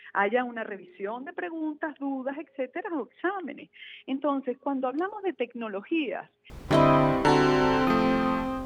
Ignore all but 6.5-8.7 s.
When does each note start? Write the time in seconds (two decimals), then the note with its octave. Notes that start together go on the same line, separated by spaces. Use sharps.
6.71 G2 D3 G3 C4 E4 D#5
7.25 D3 C4 F#4 A5 A#5
7.87 F3 A3 D#6